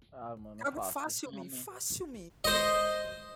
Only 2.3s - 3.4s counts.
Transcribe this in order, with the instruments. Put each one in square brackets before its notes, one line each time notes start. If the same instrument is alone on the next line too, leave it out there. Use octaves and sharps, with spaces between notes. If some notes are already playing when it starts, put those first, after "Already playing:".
[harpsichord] C5 D#5